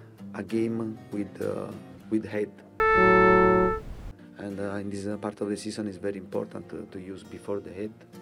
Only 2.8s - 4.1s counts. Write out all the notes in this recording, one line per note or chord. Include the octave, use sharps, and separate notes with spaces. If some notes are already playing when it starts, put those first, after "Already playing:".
Already playing: A4
A2 F#3